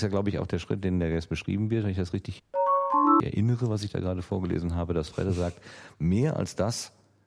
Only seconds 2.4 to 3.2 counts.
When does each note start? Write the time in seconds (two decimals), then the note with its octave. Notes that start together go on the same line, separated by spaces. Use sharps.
2.54 C#5 A#5
2.66 C#6
2.90 D4 A5 C6
3.05 E4 E6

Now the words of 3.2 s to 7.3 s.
erinnere, was ich da gerade vorgelesen habe, dass Fredde sagt, mehr als das,